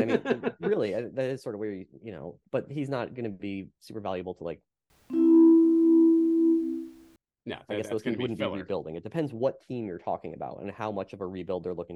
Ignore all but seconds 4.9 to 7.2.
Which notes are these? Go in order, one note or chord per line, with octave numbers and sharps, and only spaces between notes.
C4 E4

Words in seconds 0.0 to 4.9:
I mean, really, that is sort of where you, you know, but he's not going to be super valuable to like.